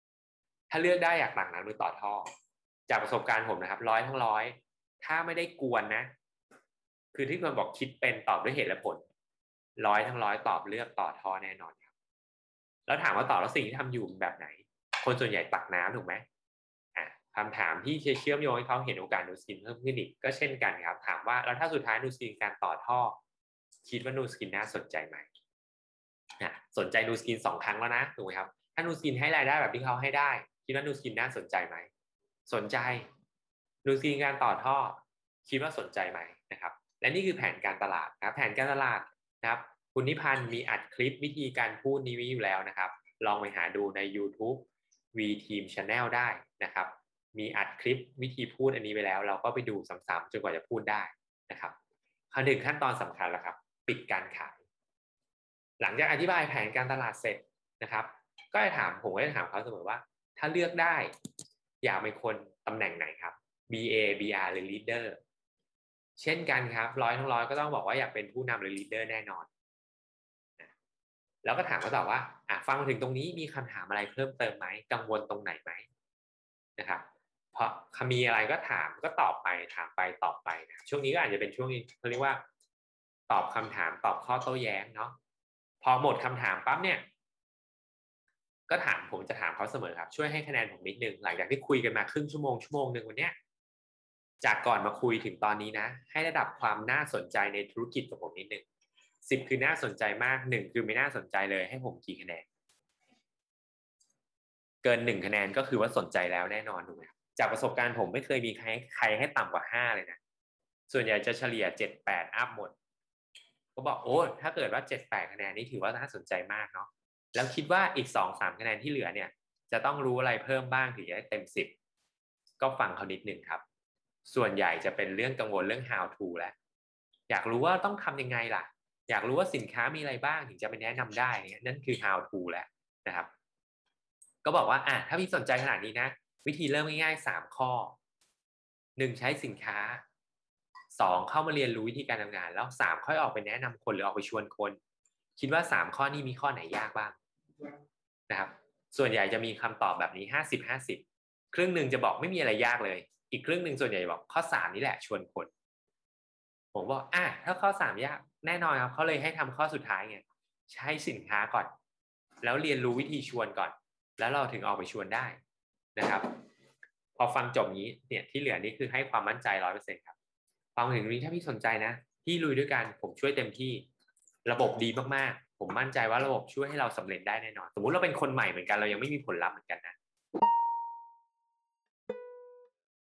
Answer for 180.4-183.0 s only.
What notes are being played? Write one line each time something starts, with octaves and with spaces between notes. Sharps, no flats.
A#5
B4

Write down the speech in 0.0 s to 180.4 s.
ถ้าเลือกได้อยากตักน้ำหรือต่อท่อจากประสบการณ์ผมนะครับร้อยทั้งร้อยถ้าไม่ได้กวนนะคือที่คนบอกคิดเป็นตอบด้วยเหตุและผลร้อยทั้งร้อยตอบเลือกต่อท่อแน่นอนครับแล้วถามว่าต่อแล้วสิ่งที่ทำอยู่แบบไหนคนส่วนใหญ่ตักน้ำถูกไหมอะคำถามที่เชื่อมโยงให้เขาเห็นโอกาสนูสกินเพิ่มขึ้นอีกก็เช่นกันครับ ถามว่าแล้วถ้าสุดท้ายนูสกินการต่อท่อคิดว่านูสกินน่าสนใจไหมอะสนใจนูสกินสองครั้งแล้วนะถูกไหมครับ ถ้านูสกินให้รายได้แบบที่เขาให้ได้คิดว่านูสกินน่าสนใจไหมสนใจนูสกินการต่อท่อคิดว่าสนใจไหมนะครับ และนี่คือแผนการตลาดนะแผนการตลาดนะครับคุณนิพันธ์มีอัดคลิปวิธีการพูดนี้ไว้อยู่แล้วนะครับ ลองไปหาดูใน YouTube V Team Channel ได้ นะครับมีอัดคลิปวิธีพูดอันนี้ไปแล้ว เราก็ไปดูซ้ำๆจนกว่าจะพูดได้นะครับขั้นถึงขั้นตอนสำคัญแล้วครับปิดการขายหลังจากอธิบายแผนการตลาดเสร็จนะครับก็จะถามผมก็จะถามเขาเสมอว่าถ้าเลือกได้อยากเป็นคนตำแหน่งไหนครับ BA BR หรือ Leader เช่นกันครับ ร้อยทั้งร้อยก็ต้องบอกว่าอยากเป็นผู้นำหรือ Leader แน่นอน แล้วก็ถามเขาต่อว่าอะฟังมาถึงตรงนี้มีคำถามอะไรเพิ่มเติมไหมกังวลตรงไหนไหมนะครับเพราะมีอะไรก็ถามก็ตอบไปถามไปตอบไปนะช่วงนี้ก็อาจจะเป็นช่วงเขาเรียกว่าตอบคำถามตอบข้อโต้แย้งเนาะพอหมดคำถามปั๊บเนี่ยก็ถามผมจะถามเขาเสมอครับ ช่วยให้คะแนนผมนิดนึงหลังจากที่คุยกันมาครึ่งชั่วโมงชั่วโมงหนึ่งวันเนี้ยจากก่อนมาคุยถึงตอนนี้นะ ให้ระดับความน่าสนใจในธุรกิจกับผมนิดนึงสิบคือน่าสนใจมากหนึ่งคือไม่น่าสนใจเลยให้ผมกี่คะแนนเกินหนึ่งคะแนนก็คือว่าสนใจแล้วแน่นอนถูกไหมจากประสบการณ์ผมไม่เคยมีใครใครให้ต่ำกว่าห้าเลยนะส่วนใหญ่จะเฉลี่ยเจ็ดแปดอัพหมดก็บอกโอ้ถ้าเกิดว่าเจ็ดแปดคะแนนนี่ถือว่าน่าสนใจมากเนาะแล้วคิดว่าอีกสองสามคะแนนที่เหลือเนี่ยจะต้องรู้อะไรเพิ่มบ้างถึงจะได้เต็มสิบก็ฟังเขานิดหนึ่งครับ ส่วนใหญ่จะเป็นเรื่องกังวลเรื่อง how to แล้ว อยากรู้ว่าต้องทำยังไงล่ะ อยากรู้ว่าสินค้ามีอะไรบ้างถึงจะไปแนะนำได้เนี่ยนั่นคือ how to แล้ว นะครับก็บอกว่าอะถ้าพี่สนใจขนาดนี้นะวิธีเริ่มง่ายๆสามข้อหนึ่งใช้สินค้าสองเข้ามาเรียนรู้วิธีการทำงาน แล้วสามค่อยออกไปแนะนำคนหรือออกไปชวนคนคิดว่าสามข้อนี้มีข้อไหนยากบ้างนะครับส่วนใหญ่จะมีคำตอบแบบนี้ห้าสิบห้าสิบครึ่งหนึ่งจะบอกไม่มีอะไรยากเลยอีกครึ่งหนึ่งส่วนใหญ่บอกข้อสามนี่แหละชวนคนผมบอกอะถ้าข้อสามยากแน่นอนครับเขาเลยให้ทำข้อสุดท้ายไงใช้สินค้าก่อนแล้วเรียนรู้วิธีชวนก่อนแล้วเราถึงออกไปชวนได้นะครับพอฟังจบนี้เนี่ยที่เหลือนี่คือให้ความมั่นใจร้อยเปอร์เซ็นครับฟังถึงนี้ถ้าพี่สนใจนะพี่ลุยด้วยกันผมช่วยเต็มที่ระบบดีมาก ผมมั่นใจว่าระบบช่วยให้เราสำเร็จได้แน่นอน สมมุติเราเป็นคนใหม่เหมือนกันเรายังไม่มีผลลัพธ์เหมือนกันนะ